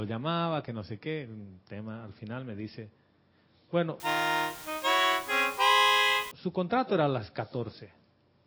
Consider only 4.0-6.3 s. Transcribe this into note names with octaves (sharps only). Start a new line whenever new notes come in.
D#3 F4 A#5
D#4
E4 F#4 C#5
C4 C#4 G#4
G#4 C5 B5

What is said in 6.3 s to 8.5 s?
su contrato era a las 14.